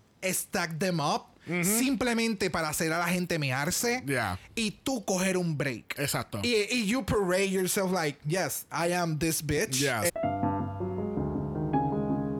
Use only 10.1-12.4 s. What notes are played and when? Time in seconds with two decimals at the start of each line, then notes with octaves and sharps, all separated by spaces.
10.16 E5
10.23 G2 F5
10.43 G2
10.60 G2
10.80 F#3
10.98 G#3
11.17 D2
11.35 D2
11.55 D#3
11.73 C#3 G#5
11.92 G#3
12.10 C#3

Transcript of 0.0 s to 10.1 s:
stack them up. Simplemente para hacer a la gente mearse Yeah. y tú coger un break. Exacto. Y, y you parade yourself like, yes, I am this bitch, Yes.